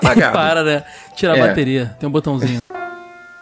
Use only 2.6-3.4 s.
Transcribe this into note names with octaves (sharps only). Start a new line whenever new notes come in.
F#4
F4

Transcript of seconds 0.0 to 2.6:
apagado. Para, né? Tira a É. bateria, tem um botãozinho.